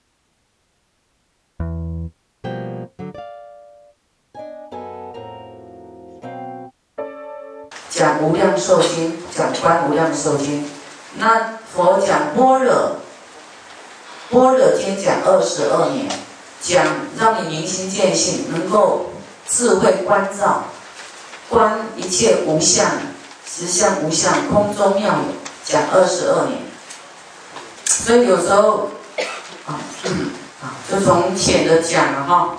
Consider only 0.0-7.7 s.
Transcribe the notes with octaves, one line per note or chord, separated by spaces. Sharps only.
E2
B2 F3 G3 A#3 G5
D3 F#3
D5 F5
D4 D#5 G#5
F#2 B3 A4 D#5 G#5
F2 A2 F3 F#4 A#4 A#5
B2 F#3 C4 F5 G5
C#4 A4 D5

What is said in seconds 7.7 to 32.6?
讲《无量寿经》，讲《观无量寿经》。那佛讲般若，般若经讲二十二年，讲让你明心见性，能够智慧观照，观一切无相。实相无相，空中妙有，讲二十二年。所以有时候啊啊，就从浅的讲了哈。